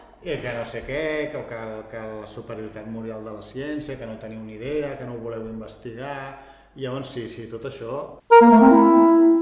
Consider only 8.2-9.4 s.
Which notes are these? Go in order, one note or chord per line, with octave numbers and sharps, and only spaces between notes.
A#4
A#3
A3
C4
E4